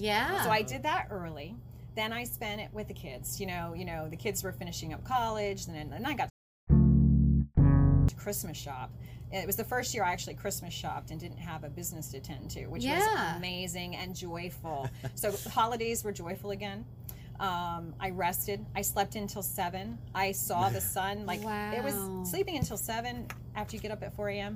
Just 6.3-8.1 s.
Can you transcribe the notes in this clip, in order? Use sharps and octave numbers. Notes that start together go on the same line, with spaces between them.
C#2 C#3 F3 A3
F#1 E2 C#3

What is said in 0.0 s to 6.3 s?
Yeah. So I did that early. Then I spent it with the kids. You know, you know, the kids were finishing up college, and then, then I got